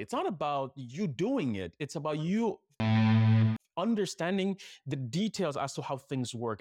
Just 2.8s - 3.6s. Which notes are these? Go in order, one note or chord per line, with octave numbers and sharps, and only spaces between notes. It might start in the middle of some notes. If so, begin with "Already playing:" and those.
Already playing: A2